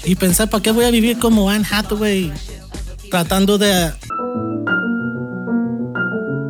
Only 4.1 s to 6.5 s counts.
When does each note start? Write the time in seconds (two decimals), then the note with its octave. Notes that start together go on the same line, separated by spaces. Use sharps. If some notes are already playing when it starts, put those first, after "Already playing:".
Already playing: E6
4.19 B3
4.34 A2
4.51 D4
4.67 F#3 F6
4.82 A#3
4.99 B2
5.15 B2
5.31 F#3
5.47 A#3
5.63 B2
5.79 B2
5.95 F#3 F6
6.11 A3
6.27 C#3